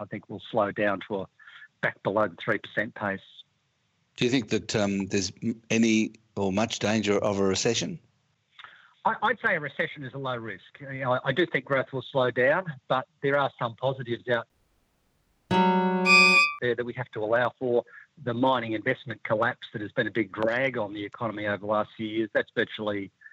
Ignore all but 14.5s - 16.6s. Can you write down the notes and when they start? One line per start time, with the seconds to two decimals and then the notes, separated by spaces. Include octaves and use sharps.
15.51 F#3 G3
16.07 D6 D#7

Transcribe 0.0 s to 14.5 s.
I think we'll slow down to a back below the 3% pace. Do you think that um, there's any or much danger of a recession? I, would say a recession is a low risk. You know, I do think growth will slow down, but there are some positives out